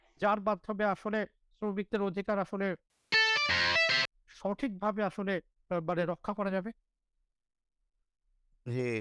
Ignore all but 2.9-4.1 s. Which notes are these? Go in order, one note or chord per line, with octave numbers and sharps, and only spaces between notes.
A4
D5
F2
E5
C5 E5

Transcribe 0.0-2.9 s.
যার মাধ্যমে আসলে শ্রমিকদের অধিকার আসলে